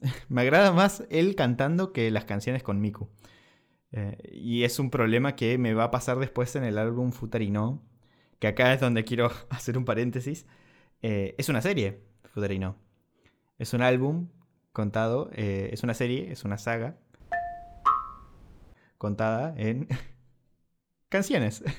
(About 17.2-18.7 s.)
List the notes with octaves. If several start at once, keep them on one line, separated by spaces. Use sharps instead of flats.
F5 A6
C6 C#6 D#6 E6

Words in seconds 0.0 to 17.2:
me agrada más él cantando que las canciones con Miku. Eh, y es un problema que me va a pasar después en el álbum Futarino, que acá es donde quiero hacer un paréntesis. Eh, es una serie, Futarino. Es un álbum contado, eh, es una serie, es una saga